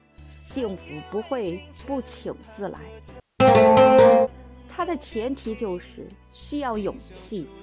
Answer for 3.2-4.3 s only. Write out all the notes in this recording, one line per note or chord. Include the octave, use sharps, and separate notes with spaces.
C4
A#3
A3
C4
A#3